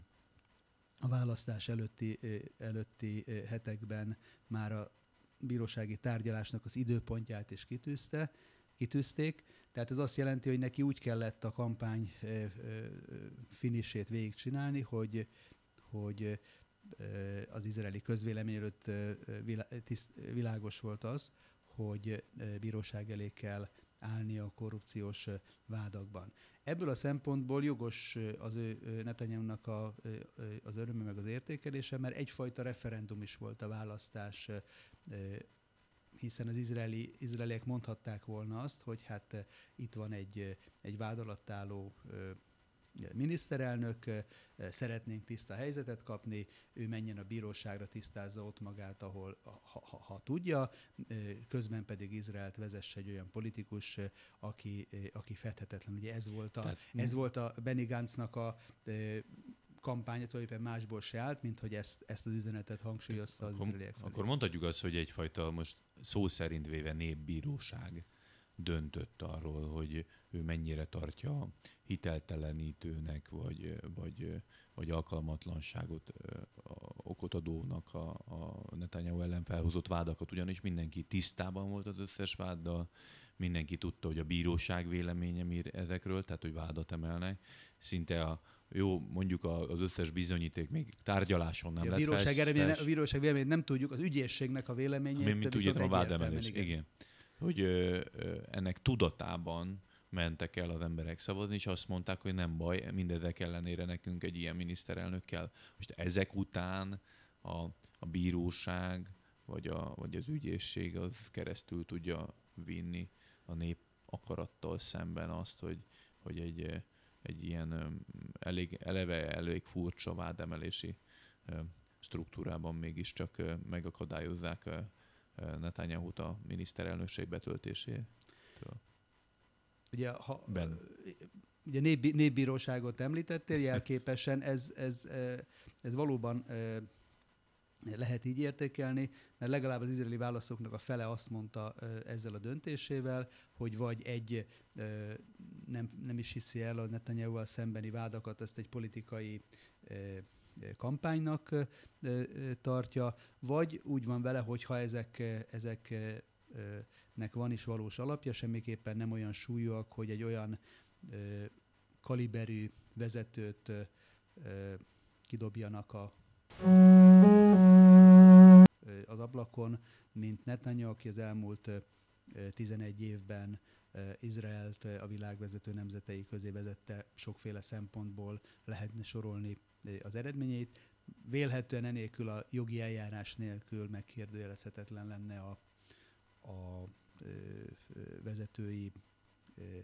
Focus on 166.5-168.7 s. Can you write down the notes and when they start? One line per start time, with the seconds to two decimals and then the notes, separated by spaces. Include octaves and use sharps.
166.63 F#3
167.22 G#3
167.53 F#3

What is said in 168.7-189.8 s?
az ablakon, mint Netanyahu, aki az elmúlt ö, 11 évben Izraelt a világvezető nemzetei közé vezette sokféle szempontból, lehetne sorolni az eredményeit. Vélhetően enélkül a jogi eljárás nélkül megkérdőjelezhetetlen lenne a, a vezetői